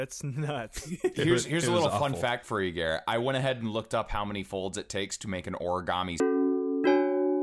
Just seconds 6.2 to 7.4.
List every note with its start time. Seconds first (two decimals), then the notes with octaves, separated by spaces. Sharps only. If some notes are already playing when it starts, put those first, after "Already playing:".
Already playing: C#4 F#4 A4
6.84 D4 F#4 C#5 G#5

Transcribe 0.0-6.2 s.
That's nuts. Here's was- here's a little fun fact for you, Garrett. I went ahead and looked up how many folds it takes to make an origami